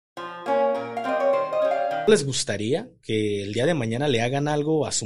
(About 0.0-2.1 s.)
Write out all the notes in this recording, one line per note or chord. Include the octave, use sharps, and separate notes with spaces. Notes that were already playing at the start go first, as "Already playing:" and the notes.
F3
A#3 C#4
A#2 A#4
F5
G3 C4 D#5
C#5
D#3 C5
D#5
G3 C#4
F5
D#3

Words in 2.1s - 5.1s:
les gustaría que el día de mañana le hagan algo a su